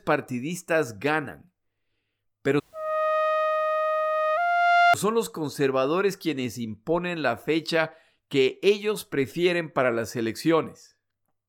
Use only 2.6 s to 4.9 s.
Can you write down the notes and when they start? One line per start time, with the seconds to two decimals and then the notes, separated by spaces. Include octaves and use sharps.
2.75 D#5
4.37 F5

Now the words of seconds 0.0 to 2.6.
partidistas ganan, pero